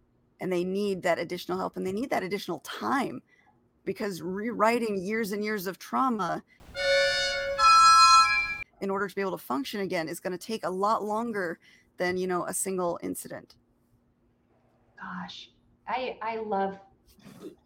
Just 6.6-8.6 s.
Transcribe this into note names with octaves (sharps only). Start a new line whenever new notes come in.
C#5 D5 F5 F#5
G#5 C6 E6
D7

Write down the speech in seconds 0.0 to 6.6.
And they need that additional help and they need that additional time because rewriting years and years of trauma